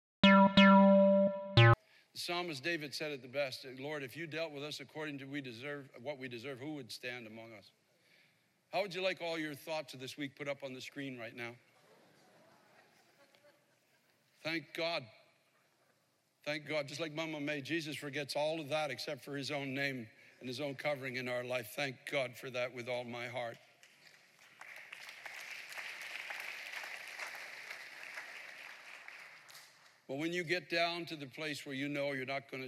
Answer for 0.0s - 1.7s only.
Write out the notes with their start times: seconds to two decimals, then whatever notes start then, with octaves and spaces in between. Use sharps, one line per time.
0.23 G3
0.57 G3
1.57 A#2